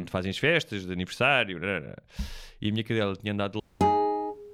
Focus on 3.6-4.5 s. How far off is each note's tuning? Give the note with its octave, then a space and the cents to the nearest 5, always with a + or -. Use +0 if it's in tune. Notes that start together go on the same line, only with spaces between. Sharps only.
D#4 +0 G#4 +0